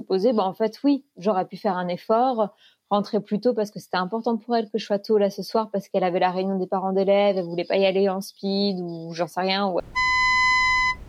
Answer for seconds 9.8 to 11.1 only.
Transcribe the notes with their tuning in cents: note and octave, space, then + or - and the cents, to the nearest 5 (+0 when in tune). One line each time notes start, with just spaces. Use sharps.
B5 +45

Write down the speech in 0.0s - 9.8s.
poser, bah en fait, oui, j'aurais pu faire un effort rentrer plus tôt parce que c'était important pour elle que je sois tôt là ce soir parce qu'elle avait la réunion des parents d'élèves, elle voulait pas y aller en speed ou j'en sais rien, ou